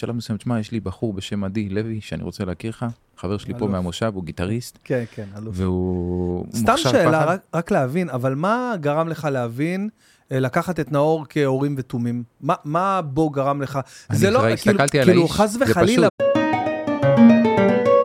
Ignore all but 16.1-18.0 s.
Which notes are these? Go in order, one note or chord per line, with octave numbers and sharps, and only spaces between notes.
C#5
D#4
F#5
D#5
D4
C#3
A#3
D#5
A4
G3
B3
C#5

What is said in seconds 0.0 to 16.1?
שלב מסוים, תשמע, יש לי בחור בשם עדי לוי שאני רוצה להכיר לך, חבר שלי פה אלוף. מהמושב, הוא גיטריסט, כן, כן, אלוף. והוא סתם שאלה. רק, רק להבין, אבל מה גרם לך להבין, לקחת את נאור כהורים ותומים? מה, מה בו גרם לך? אני זה לא, כאילו, הסתכלתי על כאילו האיש, חס וחלילה.